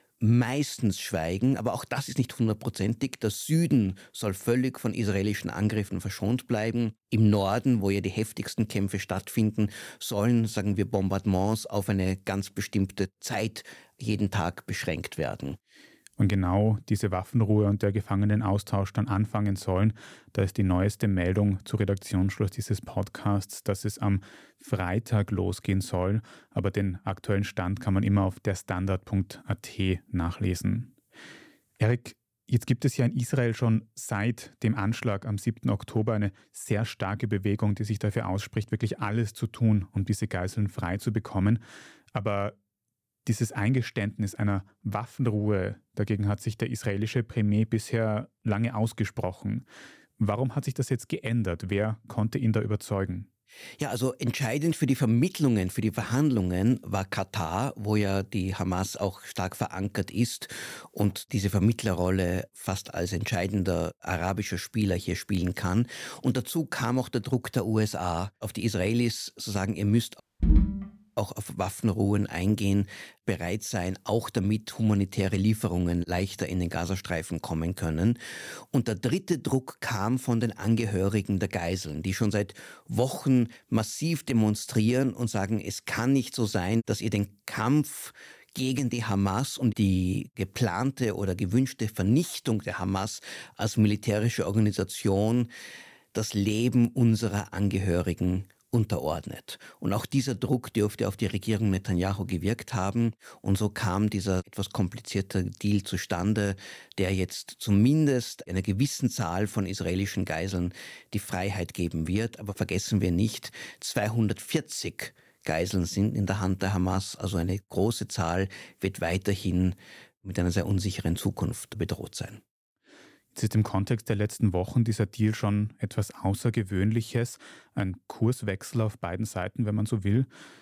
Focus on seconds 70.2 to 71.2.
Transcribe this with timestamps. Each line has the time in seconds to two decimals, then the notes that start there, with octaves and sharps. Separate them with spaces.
70.43 A#3
70.49 D#4
70.56 G3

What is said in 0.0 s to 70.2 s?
meistens schweigen, aber auch das ist nicht hundertprozentig. Der Süden soll völlig von israelischen Angriffen verschont bleiben. Im Norden, wo ja die heftigsten Kämpfe stattfinden, sollen, sagen wir, Bombardements auf eine ganz bestimmte Zeit jeden Tag beschränkt werden und genau diese Waffenruhe und der Gefangenenaustausch dann anfangen sollen. Da ist die neueste Meldung zu Redaktionsschluss dieses Podcasts, dass es am Freitag losgehen soll, aber den aktuellen Stand kann man immer auf der Standard.at nachlesen. Erik, Jetzt gibt es ja in Israel schon seit dem Anschlag am 7. Oktober eine sehr starke Bewegung, die sich dafür ausspricht, wirklich alles zu tun, um diese Geiseln frei zu bekommen. Aber dieses Eingeständnis einer Waffenruhe, dagegen hat sich der israelische Premier bisher lange ausgesprochen. Warum hat sich das jetzt geändert? Wer konnte ihn da überzeugen? Ja, also entscheidend für die Vermittlungen, für die Verhandlungen war Katar, wo ja die Hamas auch stark verankert ist und diese Vermittlerrolle fast als entscheidender arabischer Spieler hier spielen kann. Und dazu kam auch der Druck der USA auf die Israelis, zu sagen, ihr müsst